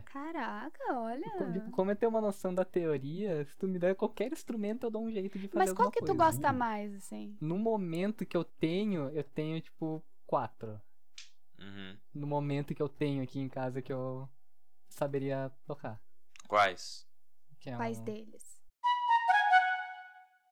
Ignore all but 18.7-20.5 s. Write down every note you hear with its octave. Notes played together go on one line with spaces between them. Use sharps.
B5
A#5
F#5
G#5
F#5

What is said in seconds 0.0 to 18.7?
Caraca, olha. Como- Como eu tenho uma noção da teoria, se tu me der qualquer instrumento, eu dou um jeito de fazer Mas qual que tu gosta mais, assim? No momento que eu tenho, eu tenho, tipo, quatro. Uhum. No momento que eu tenho aqui em casa que eu saberia tocar. Quais? Que é Quais um, deles?